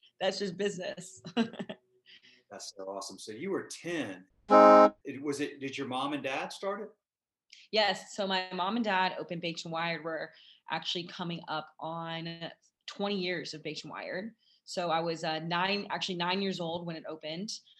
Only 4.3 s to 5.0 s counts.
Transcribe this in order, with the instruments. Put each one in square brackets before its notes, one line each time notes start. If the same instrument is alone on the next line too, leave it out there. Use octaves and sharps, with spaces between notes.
[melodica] G#3 C4 D#4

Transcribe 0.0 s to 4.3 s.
that's just business. that's so awesome. So you were 10.